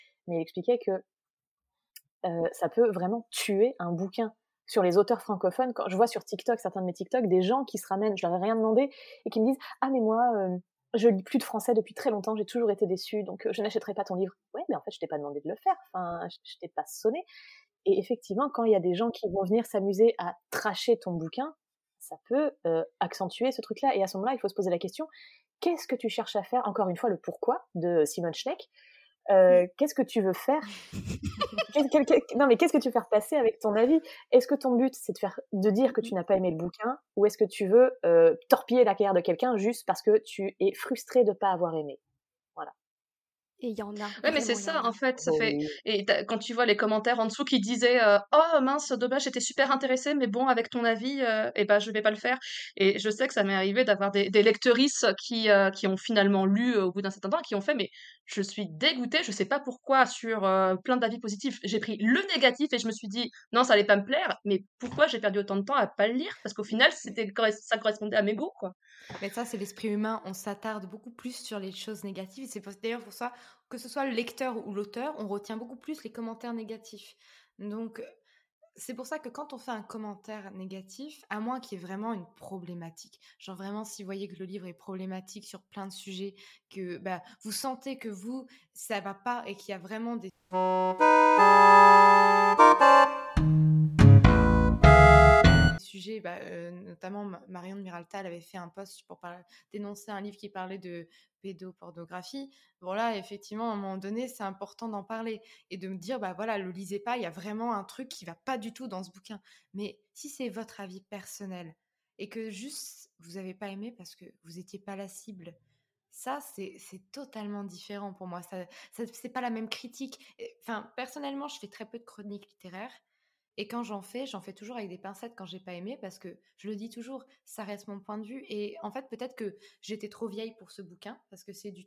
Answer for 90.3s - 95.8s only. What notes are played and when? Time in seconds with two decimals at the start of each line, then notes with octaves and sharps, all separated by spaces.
90.52 F#3
91.00 D#4 B4
91.38 G3 G#4 A5
92.59 D#4 F4 A#4 D6
92.80 C#4 C5 D5 A5
93.37 D#3
93.99 G#2 C#3
94.24 A1 E2 B4
94.83 C#2 D3 E3 G#4 E5 F5
95.44 D#1 E2 D3 F#6